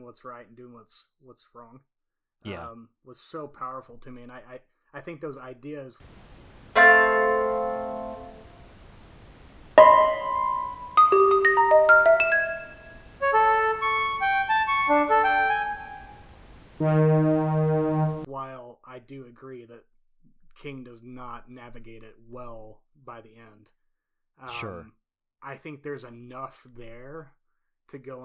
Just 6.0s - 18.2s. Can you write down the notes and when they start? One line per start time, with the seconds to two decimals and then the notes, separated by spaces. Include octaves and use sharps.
6.76 A3 C4 F5 A5
9.78 D#5 B5 C6
10.97 D#6
11.12 G4
11.31 D#6
11.45 A#6
11.57 A#5
11.71 D#5
11.89 F6
12.06 E5
12.20 E7
12.32 G#6
13.22 C#5
13.33 A4
13.82 C#6
14.21 G5
14.49 A5
14.68 C#6
14.89 D4
15.10 A4
15.24 G5
15.49 G#5
16.80 D#3